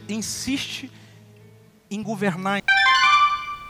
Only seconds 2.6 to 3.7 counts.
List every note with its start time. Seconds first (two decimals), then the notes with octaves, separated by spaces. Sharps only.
2.68 G5
2.77 A6
2.86 C6
2.95 F#6
3.03 D6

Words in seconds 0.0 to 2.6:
insiste em governar,